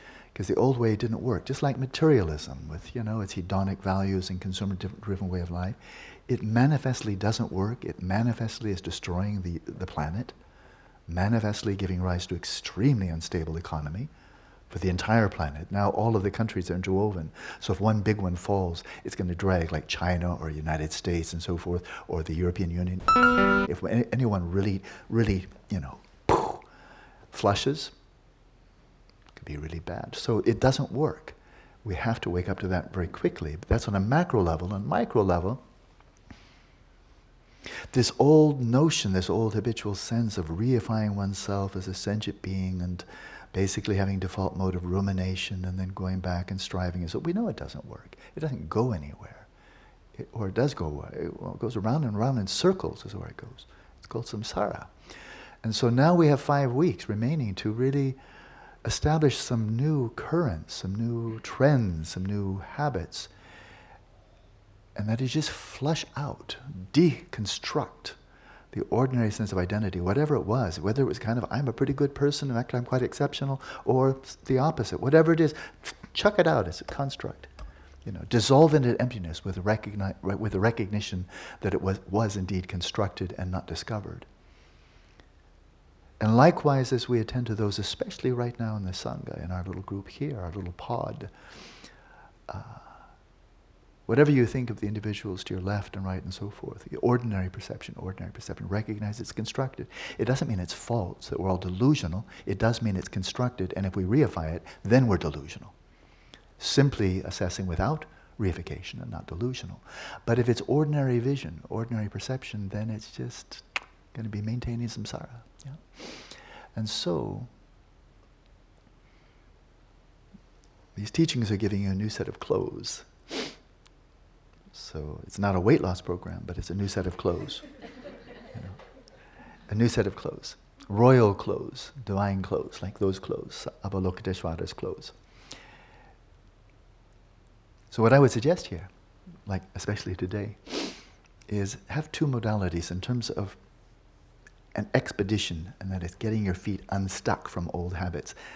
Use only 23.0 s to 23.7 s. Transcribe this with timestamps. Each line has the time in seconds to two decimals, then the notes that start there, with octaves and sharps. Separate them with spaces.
23.08 E6
23.16 B3
23.23 F6
23.38 G3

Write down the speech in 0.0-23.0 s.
because the old way didn't work. Just like materialism, with you know its hedonic values and consumer-driven way of life, it manifestly doesn't work. It manifestly is destroying the, the planet, manifestly giving rise to extremely unstable economy for the entire planet. Now all of the countries are interwoven. So if one big one falls, it's going to drag like China or United States and so forth, or the European Union.